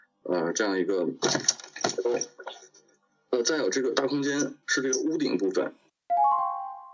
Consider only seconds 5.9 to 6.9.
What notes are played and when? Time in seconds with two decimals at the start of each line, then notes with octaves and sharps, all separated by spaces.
6.10 F5
6.17 G#5
6.24 C#6
6.31 C6
6.38 G5